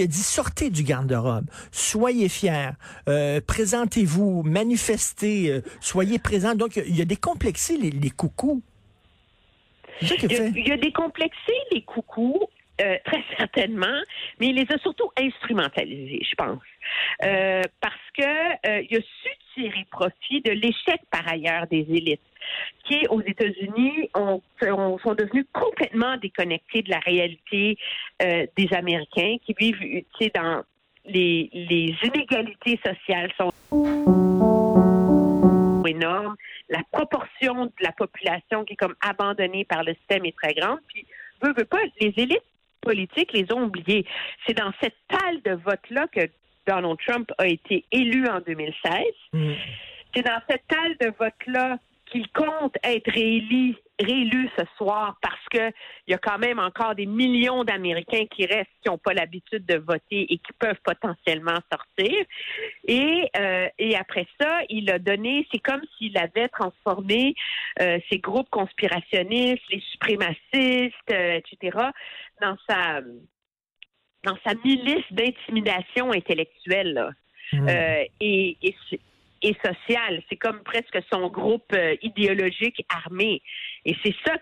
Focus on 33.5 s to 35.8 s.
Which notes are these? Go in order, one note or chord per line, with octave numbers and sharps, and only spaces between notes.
D4
F#3
A3
F#3
D4
F#3